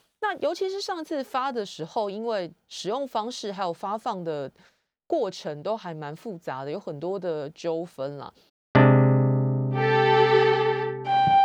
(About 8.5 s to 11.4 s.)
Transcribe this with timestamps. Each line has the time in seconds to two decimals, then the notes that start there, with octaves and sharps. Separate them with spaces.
8.75 C3 G#3 D4
9.74 G4 A4
11.07 G5